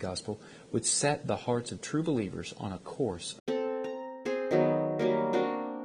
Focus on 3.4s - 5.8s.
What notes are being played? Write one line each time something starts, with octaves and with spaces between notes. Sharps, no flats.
C4 A4
A#5
C4 G#4 C5
D#3 F#3 B3
F#3 G3 A#3
A#3 C4 D4 F#4